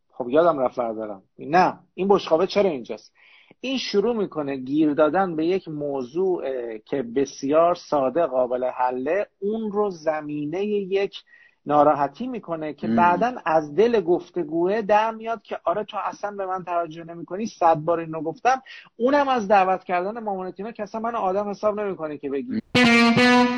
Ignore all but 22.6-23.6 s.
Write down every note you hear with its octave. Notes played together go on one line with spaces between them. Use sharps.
B3
A#3
B3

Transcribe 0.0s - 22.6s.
خب یادم رفت بردارم. نه این بشقابه چرا اینجاست؟ این شروع می‌کنه گیر دادن به یک موضوع که بسیار ساده قابل حله. اون رو زمینه یک ناراحتی می‌کنه که بعدا از دل گفتگوه در میاد که آره تو اصلا به من توجه نمی‌کنی صد بار اینو گفتم. اونم از دعوت کردن مامانتینا که اصلا من آدم حساب نمی‌کنه که بگی.